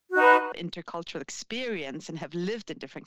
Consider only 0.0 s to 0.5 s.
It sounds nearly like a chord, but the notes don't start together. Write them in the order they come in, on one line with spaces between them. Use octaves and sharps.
F#4 D#4 B4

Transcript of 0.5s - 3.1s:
intercultural experience and have lived in different